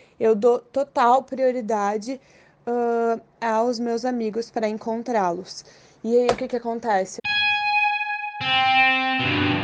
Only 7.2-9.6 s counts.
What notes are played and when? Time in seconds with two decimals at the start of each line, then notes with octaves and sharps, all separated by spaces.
7.25 G#5
8.41 C4
9.20 G2 B2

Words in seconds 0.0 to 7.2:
eu dou total prioridade uh, aos meus amigos para encontrá-los. E aí, o que, que acontece?